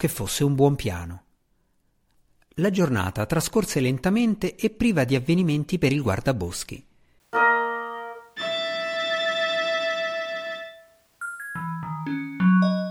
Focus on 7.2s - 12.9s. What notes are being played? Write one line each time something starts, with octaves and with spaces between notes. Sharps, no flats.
A#3 A#4 D#5
E5 A6
F6
G#6
E3
D#3
C#4
F#3
D#5